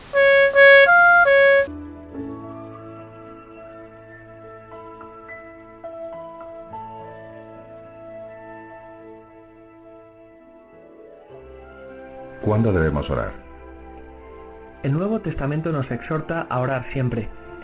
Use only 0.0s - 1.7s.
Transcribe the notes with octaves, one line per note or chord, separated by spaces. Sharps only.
C#5
C#5
F5
C#5